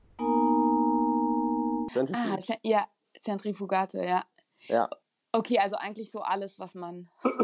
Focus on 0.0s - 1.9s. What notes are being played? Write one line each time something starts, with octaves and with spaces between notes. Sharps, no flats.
A#3 B3 D#4 A#4 G#5 A#5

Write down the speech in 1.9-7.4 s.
Ah, ja, Zentrifugator, ja. Ja. Okay, also eigentlich so alles, was man